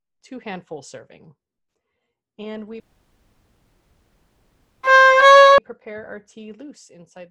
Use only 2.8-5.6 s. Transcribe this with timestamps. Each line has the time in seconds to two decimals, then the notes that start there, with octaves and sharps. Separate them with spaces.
4.86 C5
5.22 C#5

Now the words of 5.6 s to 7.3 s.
prepare our tea loose inside